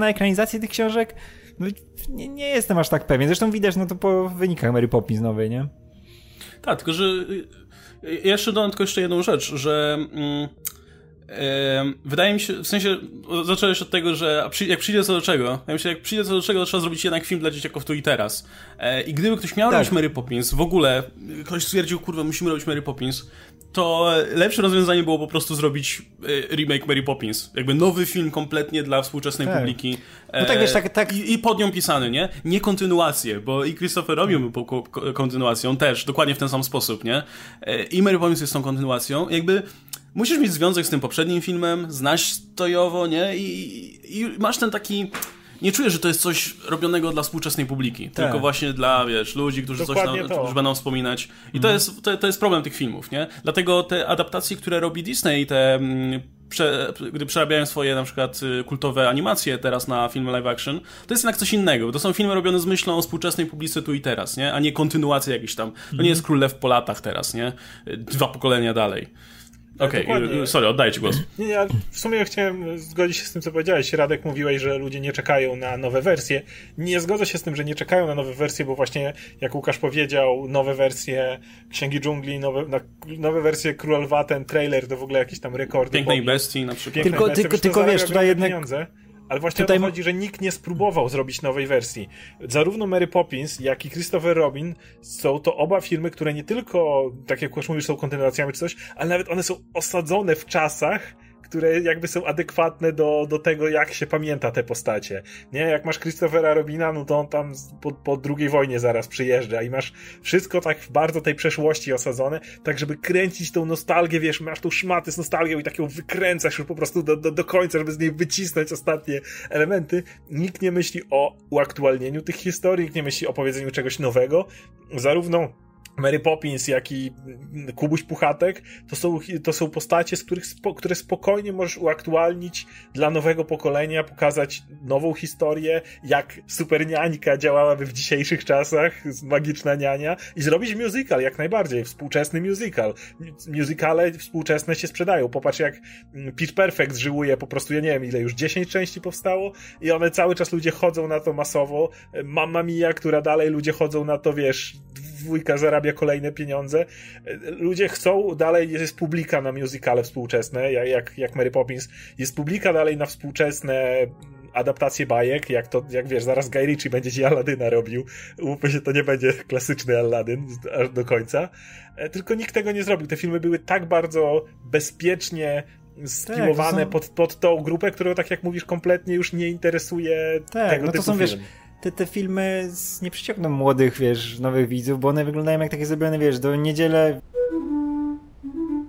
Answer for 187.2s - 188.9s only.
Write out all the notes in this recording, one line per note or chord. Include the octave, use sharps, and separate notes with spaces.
B4
E4
C#4
D4
C#4
E4
D4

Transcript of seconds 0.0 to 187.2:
na ekranizację tych książek? No, nie, nie jestem aż tak pewien. Zresztą widać no to po wynikach Mary Poppins nowej, nie? Tak, tylko że y, y, jeszcze dodam tylko jeszcze jedną rzecz, że mm, Wydaje mi się, w sensie, zacząłeś od tego, że jak przyjdzie co do czego, ja myślę, jak przyjdzie co do czego, to trzeba zrobić jednak film dla dzieciaków tu i teraz. E, I gdyby ktoś miał tak. robić Mary Poppins, w ogóle, ktoś stwierdził, kurwa, musimy robić Mary Poppins, to lepsze rozwiązanie było po prostu zrobić e, remake Mary Poppins. Jakby nowy film kompletnie dla współczesnej tak. publiki. No tak, wiesz, tak, tak. I, I, pod nią pisany, nie? Nie kontynuację, bo i Christopher Robin był kontynuacją też, dokładnie w ten sam sposób, nie? E, I Mary Poppins jest tą kontynuacją. Jakby musisz mieć związek z tym poprzednim filmem, znać stojowo, nie? I, i masz ten taki nie czuję, że to jest coś robionego dla współczesnej publiki, tak. tylko właśnie dla, wiesz, ludzi, którzy Dokładnie coś którzy będą wspominać. I mhm. to, jest, to, to jest problem tych filmów, nie? Dlatego te adaptacje, które robi Disney, te mm, prze, gdy przerabiają swoje na przykład y, kultowe animacje teraz na filmy live action, to jest jednak coś innego, to są filmy robione z myślą o współczesnej publicy tu i teraz, nie? A nie kontynuacja jakiś tam. To nie jest Król Lew po latach teraz, nie? Dwa pokolenia dalej. Okej, okay, sorry, oddaję ci głos. Nie, nie, w sumie chciałem zgodzić się z tym, co powiedziałeś. Radek, mówiłeś, że ludzie nie czekają na nowe wersje. Nie zgodzę się z tym, że nie czekają na nowe wersje, bo właśnie, jak Łukasz powiedział, nowe wersje Księgi Dżungli, nowe, nowe wersje Król Lwa, ten trailer to w ogóle jakieś tam rekordy. Pięknej bestii na przykład. Tylko, bestii, tylko, tylko wiesz, tutaj jednak... Pieniądze. Ale właśnie Tutaj... o to chodzi, że nikt nie spróbował zrobić nowej wersji. Zarówno Mary Poppins, jak i Christopher Robin są to oba filmy, które nie tylko, tak jak już mówisz, są kontynuacjami czy coś, ale nawet one są osadzone w czasach, które jakby są adekwatne do, do tego, jak się pamięta te postacie. Nie, jak masz Christophera Robina, no to on tam po, po drugiej wojnie zaraz przyjeżdża i masz wszystko tak w bardzo tej przeszłości osadzone, tak żeby kręcić tą nostalgię, wiesz, masz tą szmatę z nostalgią i tak ją wykręcasz już po prostu do, do, do końca, żeby z niej wycisnąć ostatnie elementy. Nikt nie myśli o uaktualnieniu tych historii, nikt nie myśli o powiedzeniu czegoś nowego. Zarówno Mary Poppins, jak i Kubuś Puchatek, to są, to są postacie, z których które spokojnie możesz uaktualnić dla nowego pokolenia, pokazać nową historię, jak superniańka działałaby w dzisiejszych czasach, magiczna niania i zrobić musical, jak najbardziej, współczesny musical. Musicale współczesne się sprzedają. Popatrz jak Pitch Perfect żyłuje po prostu, ja nie wiem ile, już 10 części powstało i one cały czas ludzie chodzą na to masowo. Mamma Mia, która dalej ludzie chodzą na to, wiesz, dwójka zarabia kolejne pieniądze. Ludzie chcą, dalej jest publika na musicale współczesne, jak, jak Mary Poppins, jest publika dalej na współczesne adaptacje bajek, jak to, jak wiesz, zaraz Guy Ritchie będzie ci Aladyna robił. Umówmy się, to nie będzie klasyczny Aladdin aż do końca. E, tylko nikt tego nie zrobił. Te filmy były tak bardzo bezpiecznie stylowane tak, są... pod, pod tą grupę, którą, tak jak mówisz, kompletnie już nie interesuje tak, tego no to typu są, film. Wiesz, te, te filmy nie przyciągną młodych, wiesz, nowych widzów, bo one wyglądają jak takie zrobione, wiesz, do niedzielę,